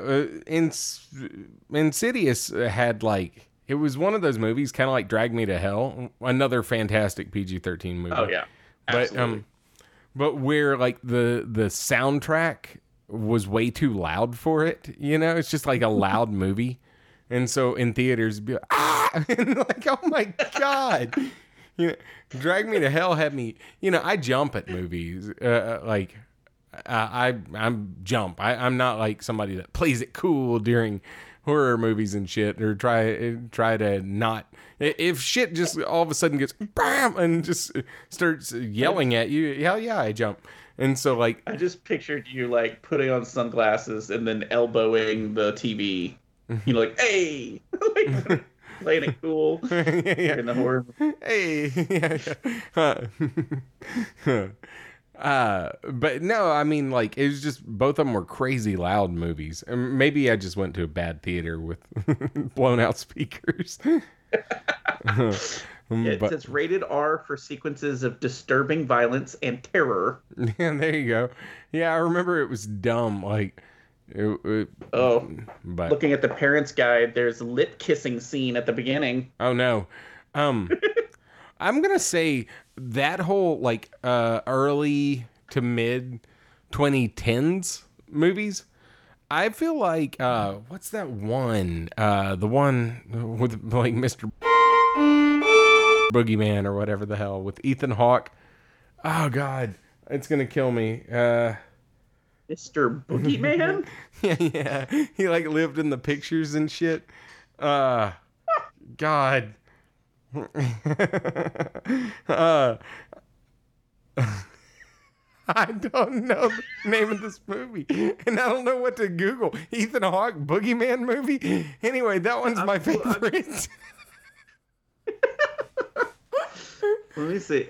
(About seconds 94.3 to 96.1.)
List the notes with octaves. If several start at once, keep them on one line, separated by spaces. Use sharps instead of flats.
A#4 C6
D4
A4 D6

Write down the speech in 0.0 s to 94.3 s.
Uh, Ins- Insidious had like it was one of those movies, kind of like Drag Me to Hell, another fantastic PG thirteen movie. Oh yeah. but Absolutely. um but where like the the soundtrack was way too loud for it you know? It's just like a loud movie. And so in theaters be like, ah! And like oh my god. You know drag me to hell had me you know i jump at movies uh, like I, I I'm jump. I, I'm not like somebody that plays it cool during horror movies and shit, or try try to not. If shit just all of a sudden gets bam and just starts yelling at you, hell yeah, I jump. And so like I just pictured you like putting on sunglasses and then elbowing the TV. You know, like hey, like, playing it cool yeah, in the horror. hey, yeah, yeah. Uh, but no, I mean, like it was just both of them were crazy loud movies. And maybe I just went to a bad theater with blown out speakers. It but says rated R for sequences of disturbing violence and terror. yeah, there you go. Yeah, I remember it was dumb. Like, it, it- Oh, but looking at the parents' guide, there's lip kissing scene at the beginning. Oh no. Um I'm going to say that whole like uh early to mid 2010s movies I feel like uh what's that one? Uh the one with like Mr.